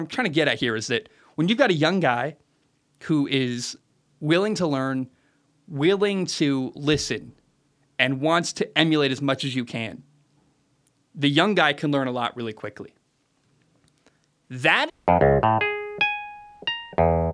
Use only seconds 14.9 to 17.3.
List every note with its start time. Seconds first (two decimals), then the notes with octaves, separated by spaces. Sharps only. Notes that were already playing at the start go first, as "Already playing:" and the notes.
15.08 F2
15.21 C#2
15.43 A2
15.61 G#4
16.01 G#5
16.67 A#5
16.98 E2